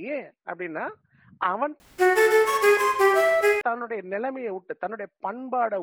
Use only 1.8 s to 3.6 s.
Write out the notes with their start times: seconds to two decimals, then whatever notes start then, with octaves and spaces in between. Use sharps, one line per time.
1.99 F#4
2.16 A4
2.31 A4
2.46 C#6
2.62 G#4
2.78 C6
2.99 G4
3.15 E5
3.42 G#4